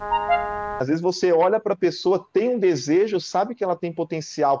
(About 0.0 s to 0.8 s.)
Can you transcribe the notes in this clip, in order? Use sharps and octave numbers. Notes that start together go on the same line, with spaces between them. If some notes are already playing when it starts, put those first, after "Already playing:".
Already playing: G#3
A#5
F5